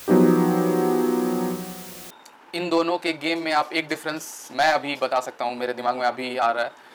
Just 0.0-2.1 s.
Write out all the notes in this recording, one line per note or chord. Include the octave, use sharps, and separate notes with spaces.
F3 F#3 B3 D#4 G4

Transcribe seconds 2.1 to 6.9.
इन दोनों के गेम में आप एक डिफरेंस मैं अभी बता सकता हूँ, मेरे दिमाग में अभी आ रहा है